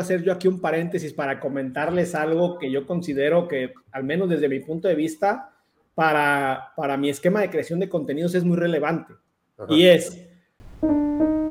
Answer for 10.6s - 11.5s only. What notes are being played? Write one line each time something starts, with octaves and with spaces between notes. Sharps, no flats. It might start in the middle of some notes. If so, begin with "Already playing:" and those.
D#4
D4
D#4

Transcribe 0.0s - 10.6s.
hacer yo aquí un paréntesis para comentarles algo que yo considero que, al menos desde mi punto de vista, para, para mi esquema de creación de contenidos es muy relevante. Y es,